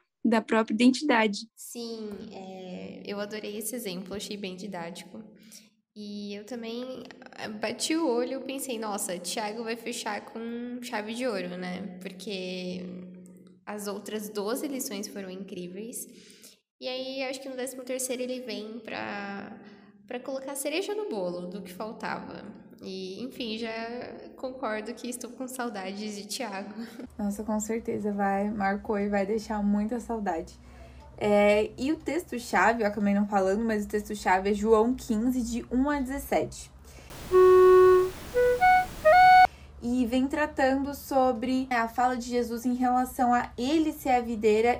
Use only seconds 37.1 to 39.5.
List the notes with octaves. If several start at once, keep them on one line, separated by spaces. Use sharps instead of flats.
F#4
B4
F#5
D#5
F#5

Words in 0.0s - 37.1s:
da própria identidade. Sim, é, eu adorei esse exemplo, achei bem didático. E eu também bati o olho e pensei, nossa, Thiago vai fechar com chave de ouro, né? Porque as outras 12 lições foram incríveis. E aí, acho que no 13 terceiro ele vem para para colocar cereja no bolo do que faltava. E, enfim, já concordo que estou com saudades de Tiago. Nossa, com certeza vai, marcou e vai deixar muita saudade. É, e o texto-chave, eu acabei não falando, mas o texto-chave é João 15, de 1 a 17.